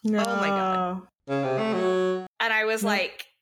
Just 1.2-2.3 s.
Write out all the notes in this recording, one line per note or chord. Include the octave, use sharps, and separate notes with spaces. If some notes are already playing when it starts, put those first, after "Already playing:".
C#3
C3
A3
F#3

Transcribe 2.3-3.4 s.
And I was like,